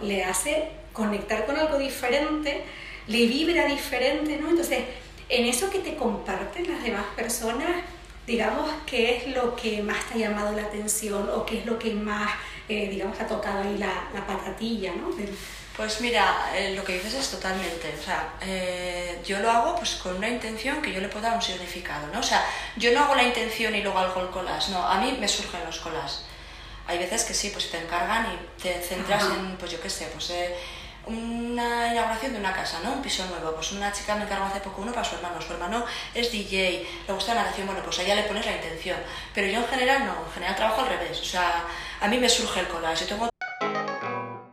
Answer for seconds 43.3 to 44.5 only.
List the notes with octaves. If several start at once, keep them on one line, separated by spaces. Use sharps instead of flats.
F#5
D#3 G#3 C4 E5
D#5
C#5
A#2 G3 B3